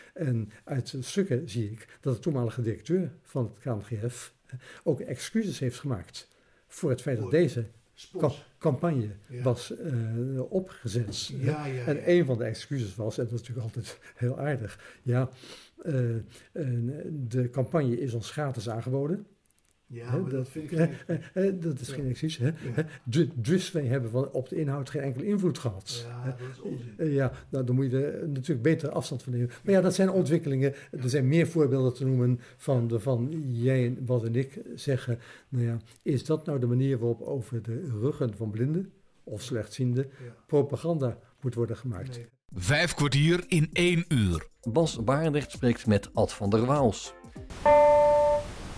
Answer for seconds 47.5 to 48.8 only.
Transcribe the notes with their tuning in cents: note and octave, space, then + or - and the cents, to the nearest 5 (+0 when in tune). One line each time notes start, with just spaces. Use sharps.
D5 +0 A5 +30